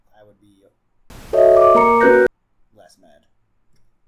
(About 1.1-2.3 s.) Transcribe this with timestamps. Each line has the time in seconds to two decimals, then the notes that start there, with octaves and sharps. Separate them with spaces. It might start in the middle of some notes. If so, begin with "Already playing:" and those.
1.33 F#4 A4 C#5 D#5 E5
1.57 D6
1.75 A#3 A#4 A#5 C#7
2.01 C#4 F#4 B4 F#6 G6 A#6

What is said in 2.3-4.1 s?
less mad.